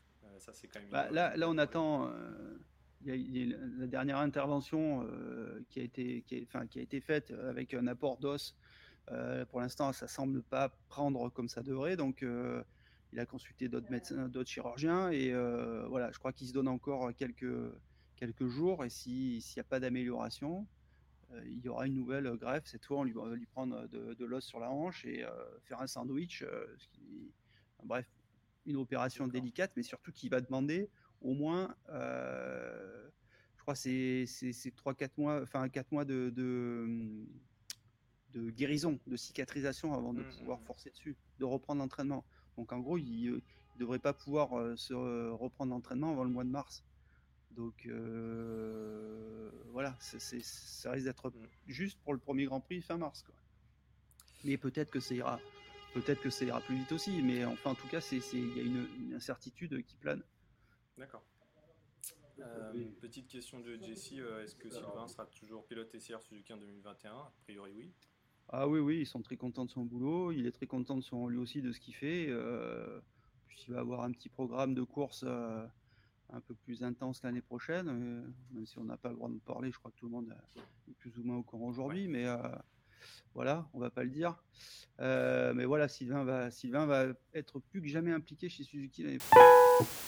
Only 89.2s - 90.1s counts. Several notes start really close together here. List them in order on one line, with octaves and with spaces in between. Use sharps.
A5 B4 G#5